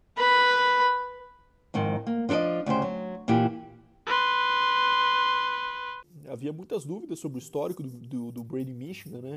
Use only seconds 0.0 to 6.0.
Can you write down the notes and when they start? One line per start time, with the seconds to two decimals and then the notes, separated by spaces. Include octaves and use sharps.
0.17 B4 B5
1.74 F2 G#2 D#3
2.07 A#3
2.29 F3 D4 A4 D5 D#5
2.66 D2 C#3 G4 C5
2.82 F#3
3.28 A#2 E3 E4 G4
4.06 B4 C6